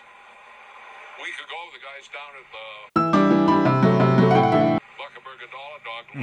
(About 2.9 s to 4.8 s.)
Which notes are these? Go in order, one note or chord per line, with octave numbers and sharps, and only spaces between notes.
E3 E6
G3 D4 D6
E3
G3 D4 B5
C3
F#3 A3
C3
F#3 A3
F#5
A2 G5
F#5
E3 A3 D4 E5
F#5